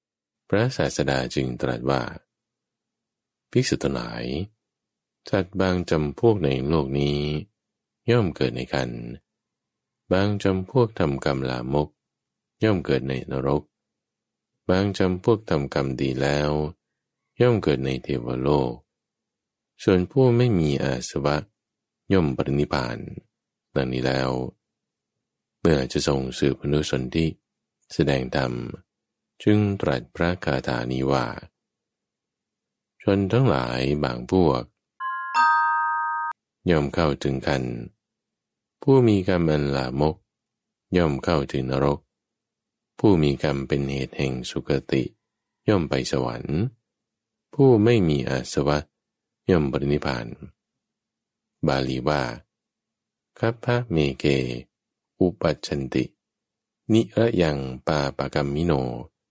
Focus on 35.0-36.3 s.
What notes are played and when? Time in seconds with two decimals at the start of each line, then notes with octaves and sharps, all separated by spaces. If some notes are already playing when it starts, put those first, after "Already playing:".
Already playing: C6 F6 G#6
35.35 A#5 D#6 G6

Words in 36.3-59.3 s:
ย่อมเข้าถึงกันผู้มีกรรมอันลามกย่อมเข้าถึงนรกผู้มีกรรมเป็นเหตุแห่งสุคติย่อมไปสวรรค์ผู้ไม่มีอาสวะย่อมบรินิพานบาลีว่าคัพพะเมเกอุปัชันตินิระยังปาปกรรมมิโน